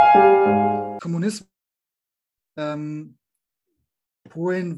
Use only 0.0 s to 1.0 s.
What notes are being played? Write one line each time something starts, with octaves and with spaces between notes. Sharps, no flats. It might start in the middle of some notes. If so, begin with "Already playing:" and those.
Already playing: F5 G#5
G3
G#2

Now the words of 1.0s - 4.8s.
Kommunismus. Ähm, Polen